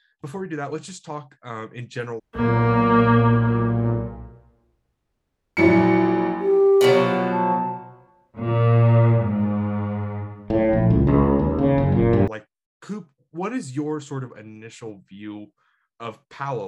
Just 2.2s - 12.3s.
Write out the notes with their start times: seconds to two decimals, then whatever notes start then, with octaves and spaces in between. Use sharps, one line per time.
2.35 B1 A#2 A#3
5.57 A#1 F#3 E4 C#7
6.39 G4
6.81 B2 F3 F#3
7.31 A5
8.37 A#2
9.21 G#2
10.50 A2
10.73 A#1
10.90 C#2
11.07 C#2
11.39 D#2
11.58 C#3
11.78 F#1
11.92 A#2
12.13 G2